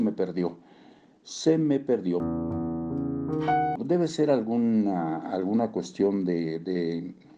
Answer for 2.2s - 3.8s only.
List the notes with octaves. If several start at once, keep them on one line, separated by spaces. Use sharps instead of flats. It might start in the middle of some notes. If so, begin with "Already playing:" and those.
Already playing: E2 C#3
E2
C#3
D#3
F#5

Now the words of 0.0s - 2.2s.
me perdió se me perdió.